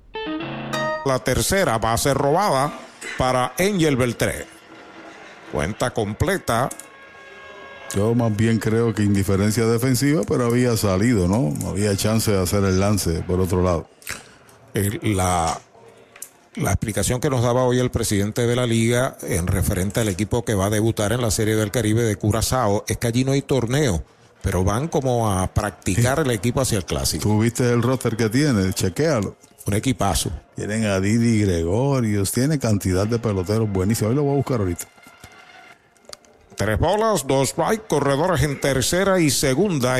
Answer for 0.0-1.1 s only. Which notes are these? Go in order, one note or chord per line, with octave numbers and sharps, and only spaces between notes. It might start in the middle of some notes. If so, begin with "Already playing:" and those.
A4
D#4
A2 C#3 E4
D#5 A#5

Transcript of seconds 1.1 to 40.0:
La tercera va a ser robada para Angel Beltré. Cuenta completa. Yo más bien creo que indiferencia defensiva, pero había salido, ¿no? Había chance de hacer el lance por otro lado. La, la explicación que nos daba hoy el presidente de la liga en referente al equipo que va a debutar en la Serie del Caribe de Curazao es que allí no hay torneo, pero van como a practicar el equipo hacia el clásico. Tú viste el roster que tiene, chequéalo. Un equipazo. Tienen a Didi Gregorios, tiene cantidad de peloteros buenísimos. Hoy lo voy a buscar ahorita. Tres bolas, dos strike, corredores en tercera y segunda.